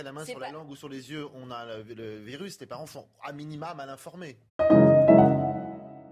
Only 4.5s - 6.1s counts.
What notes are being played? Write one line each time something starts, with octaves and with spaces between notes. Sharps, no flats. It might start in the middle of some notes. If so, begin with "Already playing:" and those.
D#5
F#2 C#3 E3 G#3 D#4 D#5
F#2 C#3 E3 G#3 D#4 E5
F#5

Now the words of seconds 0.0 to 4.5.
la main sur la langue ou sur les yeux, on a le, virus, les parents sont à minima mal informés.